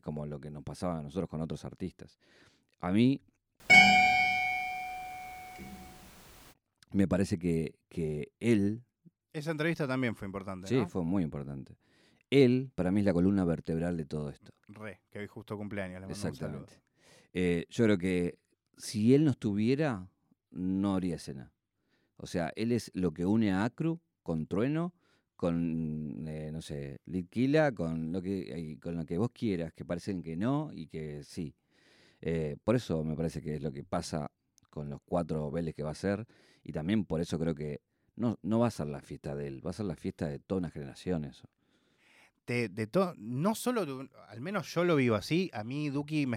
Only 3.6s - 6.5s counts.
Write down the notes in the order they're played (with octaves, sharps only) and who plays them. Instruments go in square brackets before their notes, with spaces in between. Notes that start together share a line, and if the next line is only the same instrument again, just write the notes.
[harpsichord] F#5 G5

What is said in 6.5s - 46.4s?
me parece que, que él, Esa entrevista también fue importante, sí, ¿no? fue muy importante. Él, para mí, es la columna vertebral de todo esto. Re, que hoy justo cumpleaños, le mando un. Exactamente. Eh, yo creo que si él no estuviera, no haría escena. O sea, él es lo que une a Acru con Trueno, con, eh, no sé, Litquila, con lo que con lo que vos quieras, que parecen que no y que sí. Eh, por eso me parece que es lo que pasa con los cuatro Vélez que va a ser. Y también por eso creo que no, no va a ser la fiesta de él, va a ser la fiesta de toda una generación eso. de, de todo, no solo, al menos yo lo vivo así, a mí Duki me